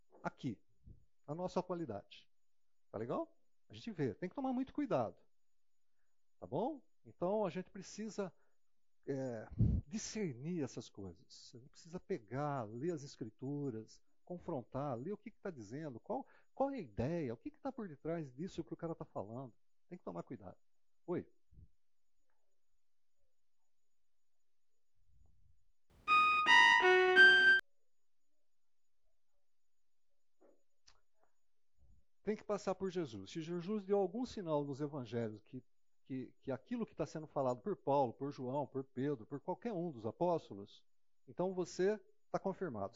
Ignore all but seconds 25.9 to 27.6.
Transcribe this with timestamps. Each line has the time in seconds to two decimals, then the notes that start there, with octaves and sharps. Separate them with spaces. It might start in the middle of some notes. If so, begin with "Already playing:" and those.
26.09 D#6
26.47 A#5 B5
26.83 F#4
27.16 G6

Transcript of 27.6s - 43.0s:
Tem que passar por Jesus. Se Jesus deu algum sinal nos evangelhos que, que, que aquilo que está sendo falado por Paulo, por João, por Pedro, por qualquer um dos apóstolos, então você está confirmado.